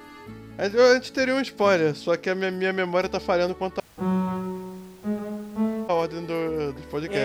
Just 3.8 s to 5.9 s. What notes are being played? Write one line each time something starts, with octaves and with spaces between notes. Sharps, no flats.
F#3
G#3
A3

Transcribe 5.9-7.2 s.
à ordem do, do podcast.